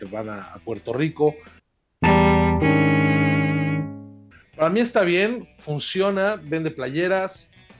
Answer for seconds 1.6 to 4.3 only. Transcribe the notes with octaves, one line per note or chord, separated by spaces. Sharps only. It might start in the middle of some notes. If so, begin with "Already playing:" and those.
E2 G3 A5 A#5
G#2 D#3 C#4 D4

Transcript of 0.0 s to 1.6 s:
van a, Puerto Rico.